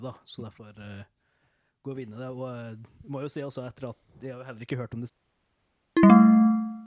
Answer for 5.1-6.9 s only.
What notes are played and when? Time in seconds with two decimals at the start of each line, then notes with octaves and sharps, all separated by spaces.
5.97 E4
6.03 G3
6.10 A3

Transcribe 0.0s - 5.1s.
da. Så derfor uh, går vi inn i det. Og jeg må jo si altså etter at jeg har heller ikke hørt om The